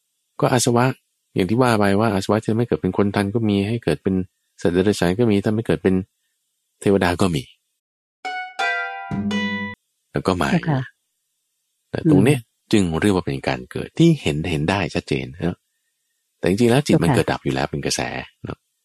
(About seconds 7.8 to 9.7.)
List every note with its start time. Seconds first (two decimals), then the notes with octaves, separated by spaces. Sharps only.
8.25 F#5
8.59 B4 F5 G5
9.11 G2 G#3
9.31 B4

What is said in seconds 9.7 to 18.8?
แล้วก็มาแต่ตรงเนี้ยจึงเรียกว่าเป็นการเกิดที่เห็นเห็นได้ชัดเจนนะแต่จริงๆแล้วจิตมันเกิดดับอยู่แล้วเป็นกระแสเนาะ